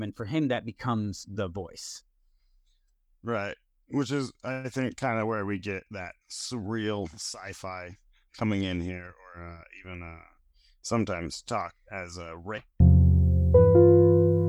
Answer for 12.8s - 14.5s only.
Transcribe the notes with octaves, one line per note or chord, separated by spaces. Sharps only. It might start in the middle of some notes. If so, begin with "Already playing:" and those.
Already playing: E2 C3 F3
G2 E3 B4
F4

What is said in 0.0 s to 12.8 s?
And for him, that becomes the voice. Right. Which is, I think, kind of where we get that surreal sci fi coming in here, or uh, even uh, sometimes talk as a ray